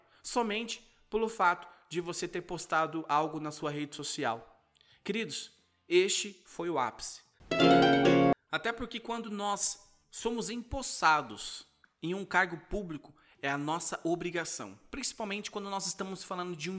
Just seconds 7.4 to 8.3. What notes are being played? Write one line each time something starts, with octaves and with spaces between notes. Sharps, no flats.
E5
C#3 F3 A#3 F5
F#5
G5
F#5
C#3 F3 A#3 C#5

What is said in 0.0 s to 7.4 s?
somente pelo fato de você ter postado algo na sua rede social. Queridos, este foi o ápice.